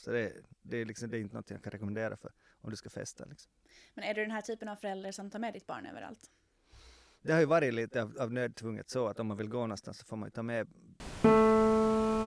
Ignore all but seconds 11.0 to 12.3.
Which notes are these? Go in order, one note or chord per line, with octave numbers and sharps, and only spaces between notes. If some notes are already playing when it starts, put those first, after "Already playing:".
A3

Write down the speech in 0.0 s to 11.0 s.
Så det, det, är, liksom, det är inte något jag kan rekommendera för om du ska festa. Liksom. Men är du den här typen av förälder som tar med ditt barn överallt? Det har ju varit lite av, av nödtvunget så att om man vill gå någonstans så får man ju ta med,